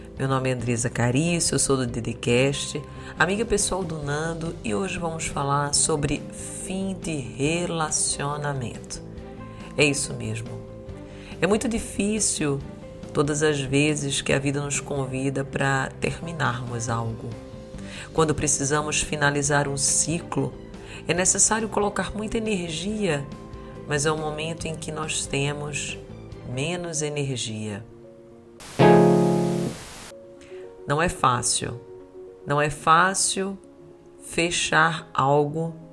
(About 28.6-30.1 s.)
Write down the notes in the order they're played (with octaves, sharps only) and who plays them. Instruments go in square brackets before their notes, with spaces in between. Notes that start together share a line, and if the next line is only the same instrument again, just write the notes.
[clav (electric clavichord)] C#3 F3 A3 D#4 G#4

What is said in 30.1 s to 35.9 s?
Não é fácil. Não é fácil fechar algo